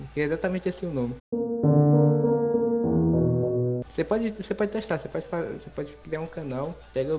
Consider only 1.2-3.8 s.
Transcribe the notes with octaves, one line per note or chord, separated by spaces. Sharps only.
A#3
D3
A#3
A#3
A#3
E2
B2
B2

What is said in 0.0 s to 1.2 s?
Que é exatamente assim o nome.